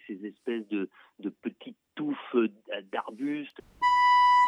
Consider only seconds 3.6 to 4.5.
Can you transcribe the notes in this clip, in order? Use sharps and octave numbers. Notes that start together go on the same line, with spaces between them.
B5